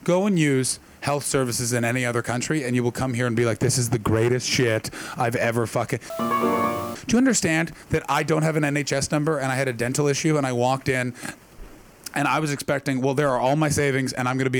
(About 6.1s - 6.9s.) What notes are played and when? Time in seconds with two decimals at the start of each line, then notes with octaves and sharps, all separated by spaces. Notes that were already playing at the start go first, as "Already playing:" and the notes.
Already playing: E5
6.19 A#2 D5
6.31 C#5
6.41 F#3 A#3 D4 D5
6.53 C#5
6.64 A#2 D5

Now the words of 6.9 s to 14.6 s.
Do you understand that I don't have an NHS number and I had a dental issue and I walked in and I was expecting, well, there are all my savings and I'm going to be